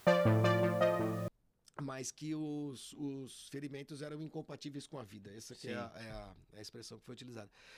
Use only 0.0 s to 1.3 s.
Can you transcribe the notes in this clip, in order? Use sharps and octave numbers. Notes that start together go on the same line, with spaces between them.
F3 D5
A2
F3 D5
F3
F3 D#5
A2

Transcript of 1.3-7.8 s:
mas que os, os ferimentos eram incompatíveis com a vida. Essa é, a, é, a, é, a, expressão que foi utilizada.